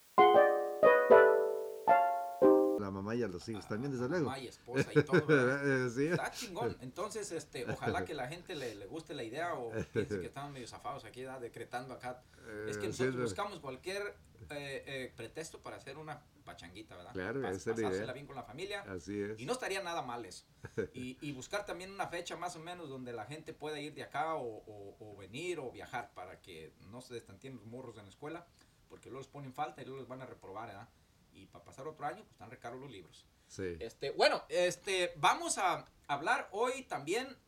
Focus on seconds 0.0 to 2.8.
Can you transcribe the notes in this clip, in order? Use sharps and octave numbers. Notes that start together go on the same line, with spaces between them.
F4 G#4 F#5 C6
D5 D#5 G5
B4 C#5 D#5
G4 A4 B4 D5 E5
C#5 F5 A5
D#4 G4 C5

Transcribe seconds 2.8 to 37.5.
la mamá y a los hijos A- también, desde luego. Mamá y esposa y todo. Eh, sí. Está chingón. Entonces, este, ojalá que la gente le, le guste la idea o piense que estamos medio zafados aquí, decretando acá. es que nosotros buscamos cualquier eh, eh, pretexto para hacer una pachanguita, ¿verdad? Claro, Pas- esa es la idea. bien con la familia. Así es. Y no estaría nada mal eso. Y, y buscar también una fecha más o menos donde la gente pueda ir de acá o, o- o venir o viajar para que no se destantien los morros en la escuela, porque luego les ponen falta y luego les van a reprobar, ¿verdad? Y para pasar otro año, pues están recaros los libros. Sí. Este, bueno, este, vamos a hablar hoy también.